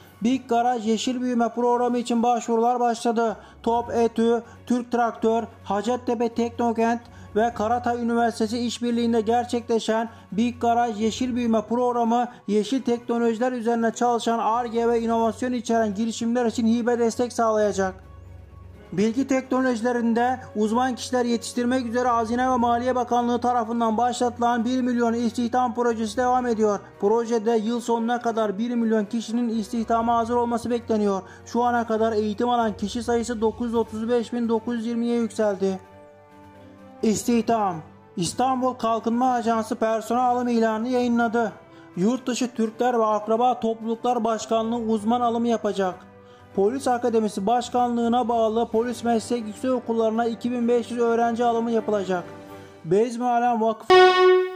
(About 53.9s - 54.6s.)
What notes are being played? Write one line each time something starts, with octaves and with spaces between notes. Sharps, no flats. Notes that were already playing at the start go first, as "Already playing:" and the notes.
Already playing: F#4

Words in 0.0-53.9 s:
Big Garaj Yeşil Büyüme Programı için başvurular başladı. Top Etü, Türk Traktör, Hacettepe Teknokent ve Karatay Üniversitesi işbirliğinde gerçekleşen Big Garaj Yeşil Büyüme Programı, yeşil teknolojiler üzerine çalışan ARGE ve inovasyon içeren girişimler için hibe destek sağlayacak. Bilgi teknolojilerinde uzman kişiler yetiştirmek üzere Hazine ve Maliye Bakanlığı tarafından başlatılan 1 milyon istihdam projesi devam ediyor. Projede yıl sonuna kadar 1 milyon kişinin istihdama hazır olması bekleniyor. Şu ana kadar eğitim alan kişi sayısı 935.920'ye yükseldi. İstihdam İstanbul Kalkınma Ajansı personel alım ilanını yayınladı. Yurt dışı Türkler ve Akraba Topluluklar Başkanlığı uzman alımı yapacak. Polis Akademisi Başkanlığına bağlı polis meslek yüksek okullarına 2500 öğrenci alımı yapılacak. Bezmi Alem Vakıf